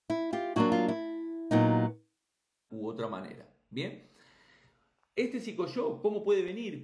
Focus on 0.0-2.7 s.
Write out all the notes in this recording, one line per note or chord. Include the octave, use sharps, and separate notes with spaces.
E4
F4 G4
F#3 A#3 D4 E4 F#4
F4
E4
A#2 F#3 B3 D#4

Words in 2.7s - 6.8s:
u otra manera. Bien. Este psicoshock, ¿cómo puede venir?